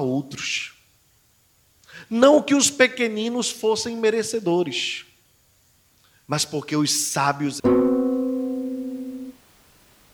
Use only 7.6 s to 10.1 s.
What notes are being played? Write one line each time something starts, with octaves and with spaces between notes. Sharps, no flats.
B3 C4 F#4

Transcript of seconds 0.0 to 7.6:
outros. Não que os pequeninos fossem merecedores, mas porque os sábios